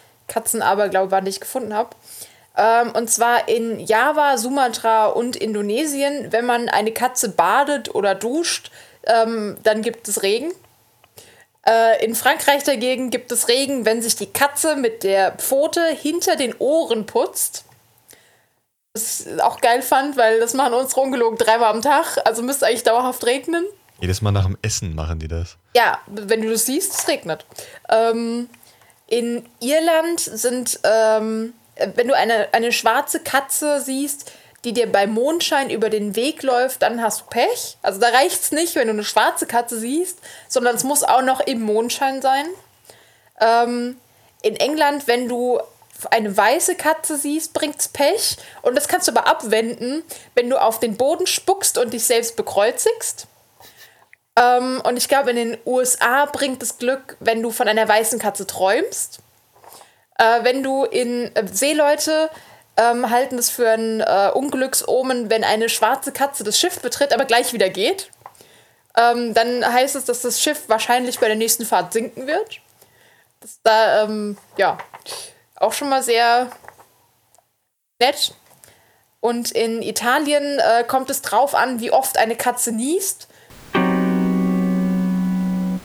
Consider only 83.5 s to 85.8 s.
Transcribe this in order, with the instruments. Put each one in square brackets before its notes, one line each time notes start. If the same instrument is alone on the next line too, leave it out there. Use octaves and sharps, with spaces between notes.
[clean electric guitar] F#3 B3 C4 D#4 F#4 G4